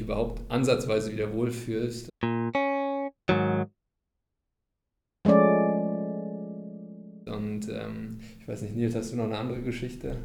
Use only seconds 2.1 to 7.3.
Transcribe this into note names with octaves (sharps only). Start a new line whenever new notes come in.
A#2
C#4
G#2 D#3 F#3
F3 G#3 A3 C#4 D5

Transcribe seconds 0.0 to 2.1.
überhaupt ansatzweise wieder wohlfühlst.